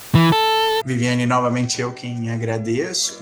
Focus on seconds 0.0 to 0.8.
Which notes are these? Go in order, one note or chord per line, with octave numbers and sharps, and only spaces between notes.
E3
A4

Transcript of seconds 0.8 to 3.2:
Viviane, novamente eu quem agradeço.